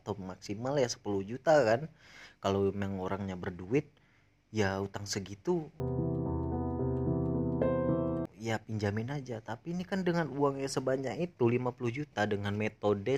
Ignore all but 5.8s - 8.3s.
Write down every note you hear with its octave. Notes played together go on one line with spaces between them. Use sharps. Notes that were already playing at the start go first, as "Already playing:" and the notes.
Already playing: E2 C3 B3
E3
E2
B3
C3
E3
B3
B3 C5
E3